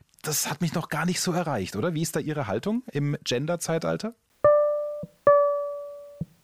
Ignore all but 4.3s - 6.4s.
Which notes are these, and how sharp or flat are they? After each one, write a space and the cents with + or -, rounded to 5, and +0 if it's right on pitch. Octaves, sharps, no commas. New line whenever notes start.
D5 +10
D5 -35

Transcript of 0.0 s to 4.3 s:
das hat mich noch gar nicht so erreicht, oder? Wie ist da Ihre Haltung im Gender-Zeitalter?